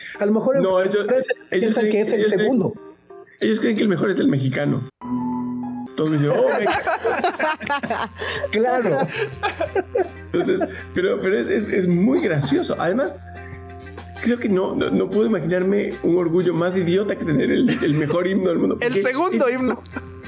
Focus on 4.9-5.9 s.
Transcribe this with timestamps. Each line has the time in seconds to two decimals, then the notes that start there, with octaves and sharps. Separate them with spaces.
5.01 E2 B2 B5
5.17 A5
5.32 B5
5.63 G#5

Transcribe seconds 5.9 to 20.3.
Todos me dicen, oh, Claro. Entonces, pero, pero es, es- es muy gracioso. Además, creo que no, no, no puedo imaginarme un orgullo más idiota que tener el, el mejor himno del mundo. El segundo es- himno.